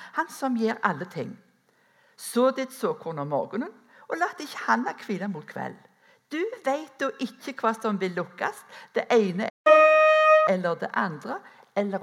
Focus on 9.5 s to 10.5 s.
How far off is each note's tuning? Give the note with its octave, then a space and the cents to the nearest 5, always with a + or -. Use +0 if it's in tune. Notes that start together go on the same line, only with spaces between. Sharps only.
D#5 +0